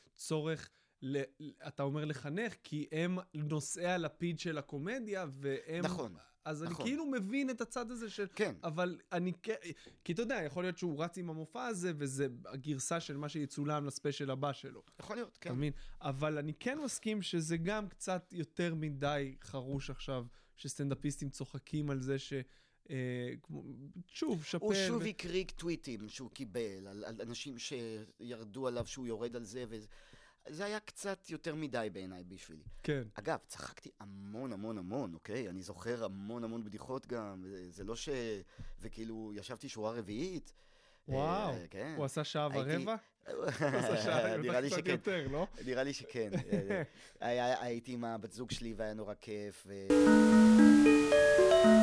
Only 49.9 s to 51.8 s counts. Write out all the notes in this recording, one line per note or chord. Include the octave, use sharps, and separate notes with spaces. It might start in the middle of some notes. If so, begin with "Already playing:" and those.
Already playing: D4 A4 B4
A3
A3
D4
A4
A4 D5
F#4
E5
A3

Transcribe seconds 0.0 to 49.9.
צורך, ל, אתה אומר לחנך, כי הם נושאי הלפיד של הקומדיה, והם... נכון, אז אני נכון. כאילו מבין את הצד הזה של... כן. אבל אני. כי אתה יודע, יכול להיות שהוא רץ עם המופע הזה, וזה הגרסה של מה שיצולם לספיישל הבא שלו. יכול להיות, כן. אתה מבין? אבל אני כן מסכים שזה גם קצת יותר מדי חרוש עכשיו, שסטנדאפיסטים צוחקים על זה ש... אה, שוב, שאפל. הוא שוב ו- הקריג טוויטים שהוא קיבל, על, על אנשים שירדו עליו שהוא יורד על זה, וזה זה היה קצת יותר מדי בעיניי בשבילי. כן. אגב, צחקתי המון המון המון, אוקיי? אני זוכר המון המון בדיחות גם, זה, לא ש... וכאילו, ישבתי שורה רביעית. וואו. אה, כן. הוא עשה שעה ורבע? הוא עשה שעה, נראה לי שכן. יותר, לא? נראה לי שכן. אה, היה- הייתי עם הבת זוג שלי והיה נורא כיף,